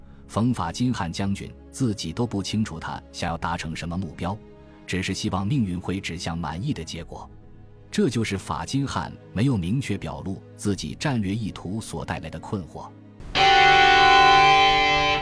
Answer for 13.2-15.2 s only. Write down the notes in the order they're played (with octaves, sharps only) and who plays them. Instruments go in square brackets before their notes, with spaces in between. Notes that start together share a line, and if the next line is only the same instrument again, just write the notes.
[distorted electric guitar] D3 [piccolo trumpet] F#4 [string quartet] G4